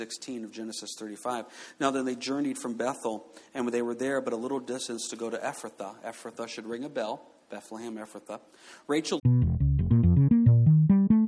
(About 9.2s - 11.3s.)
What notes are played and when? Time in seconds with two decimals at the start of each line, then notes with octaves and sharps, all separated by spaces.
9.25 B2
9.42 E1
9.60 C#2
9.79 F1
9.91 A#2
10.03 F2
10.16 C#3
10.31 A#3
10.46 A#2
10.66 D#3
10.89 G3
11.10 A3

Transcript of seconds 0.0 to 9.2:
16 of Genesis 35. Now, then they journeyed from Bethel, and when they were there but a little distance to go to Ephrathah. Ephrathah should ring a bell. Bethlehem, Ephrathah. Rachel